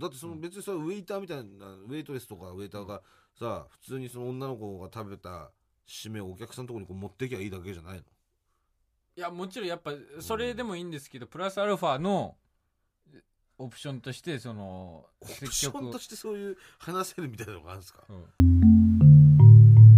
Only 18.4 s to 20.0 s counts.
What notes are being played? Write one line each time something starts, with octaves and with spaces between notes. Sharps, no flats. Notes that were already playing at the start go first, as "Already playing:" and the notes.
Already playing: F2 C4
A3
D3
A2
A2